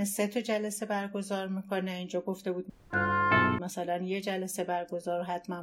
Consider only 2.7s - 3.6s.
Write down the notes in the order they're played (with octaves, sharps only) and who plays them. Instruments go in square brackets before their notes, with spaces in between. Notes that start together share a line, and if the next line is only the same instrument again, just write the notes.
[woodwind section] D2 E4 F4 [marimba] G2 G3 F#6
[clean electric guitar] B1 A4 [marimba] G2 A#2 E5